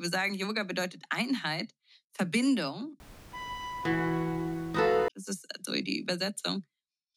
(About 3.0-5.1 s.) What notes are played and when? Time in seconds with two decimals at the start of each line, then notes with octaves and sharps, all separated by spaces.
3.33 B5
3.85 E3 F#4
4.74 D#4 F#4 A4 B4 F5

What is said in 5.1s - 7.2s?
Das ist so die Übersetzung.